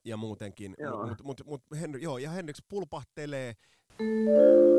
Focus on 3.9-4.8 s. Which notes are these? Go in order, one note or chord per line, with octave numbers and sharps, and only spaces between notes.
A3 A4
D5
D4 F4 C5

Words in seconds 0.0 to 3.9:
ja muutenkin. Mutta mut, mut, Henry, joo, ja Henriks pulpahtelee,